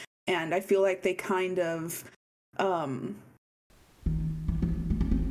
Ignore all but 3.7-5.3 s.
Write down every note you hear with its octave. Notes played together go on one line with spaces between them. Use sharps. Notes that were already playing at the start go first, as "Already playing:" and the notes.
D#3
E3
E3
A3
C4
C4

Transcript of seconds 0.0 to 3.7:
And I feel like they kind of um,